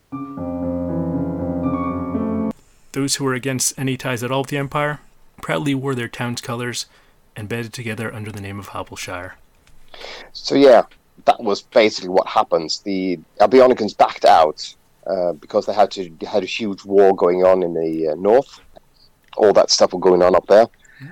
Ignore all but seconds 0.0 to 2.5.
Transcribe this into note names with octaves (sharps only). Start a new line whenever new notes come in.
C#3 D6
F2
F2
E3
C#3
F2
C#3 D6
C#6
D6
F#2
A3